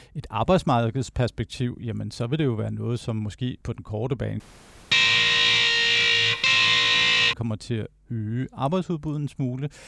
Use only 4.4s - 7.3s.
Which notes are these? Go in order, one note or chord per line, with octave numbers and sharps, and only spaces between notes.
A#4 C5
A#4 C5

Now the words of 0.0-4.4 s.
et arbejdsmarkedsperspektiv, jamen så vil det jo være noget, som måske på den korte bane